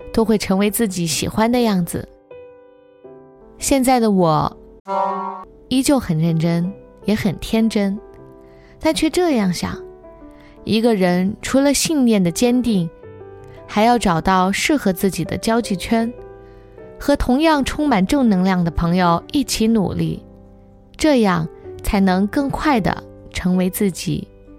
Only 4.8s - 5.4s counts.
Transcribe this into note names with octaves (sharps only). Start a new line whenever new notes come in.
F#3 G3 F#4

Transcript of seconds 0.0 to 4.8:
都会成为自己喜欢的样子。现在的我，